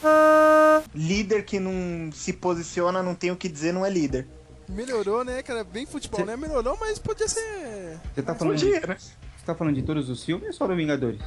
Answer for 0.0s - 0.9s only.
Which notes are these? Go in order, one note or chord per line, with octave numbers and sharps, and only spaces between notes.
D#4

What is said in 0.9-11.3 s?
Líder que não se posiciona, não tem o que dizer, não é líder. Melhorou, né, cara? Bem futebol, Cê- né? Melhorou, mas podia ser. Você tá falando de, Podia, né? você tá falando de todos os filmes ou só do Vingadores?